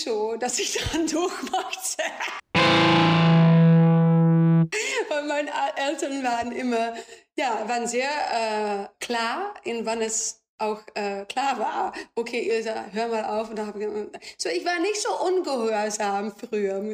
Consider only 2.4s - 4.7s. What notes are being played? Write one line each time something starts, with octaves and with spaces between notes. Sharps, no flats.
E3 C5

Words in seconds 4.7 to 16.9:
Weil meine Eltern waren immer, ja, waren sehr äh, klar, in wann es auch äh, klar war, okay, Ilse, hör mal auf. Und da habe ich, so, ich war nicht so ungehorsam früher.